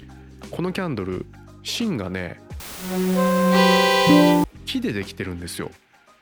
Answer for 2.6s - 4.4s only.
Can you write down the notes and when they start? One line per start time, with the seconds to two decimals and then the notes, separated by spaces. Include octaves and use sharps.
2.77 F#3
3.16 C5
3.53 G4 B4
4.07 F3 D4